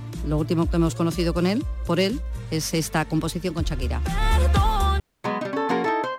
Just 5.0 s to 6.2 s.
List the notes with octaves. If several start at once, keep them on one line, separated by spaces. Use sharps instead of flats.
F#3 G#3 B3
G3 D#4
C#4 A4
F3 A#3 C#4 F#4 G#4 A#4
D#4 E4 A4
C5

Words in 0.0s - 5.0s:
Lo último que hemos conocido con él, por él, es esta composición con Shakira.